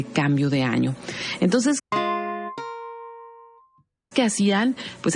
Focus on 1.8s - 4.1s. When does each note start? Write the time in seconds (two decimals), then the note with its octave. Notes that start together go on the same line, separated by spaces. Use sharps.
1.92 G#3 F4 C6
2.58 A#4